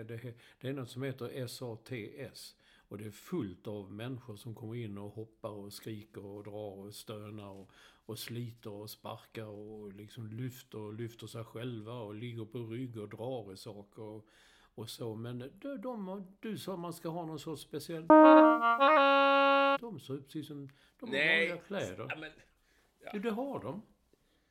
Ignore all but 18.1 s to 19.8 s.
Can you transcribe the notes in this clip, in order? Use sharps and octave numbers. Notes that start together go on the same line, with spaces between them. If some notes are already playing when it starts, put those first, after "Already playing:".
Already playing: D#4
C#4
C#4
A#3
A#3
C#4
D#4
C#4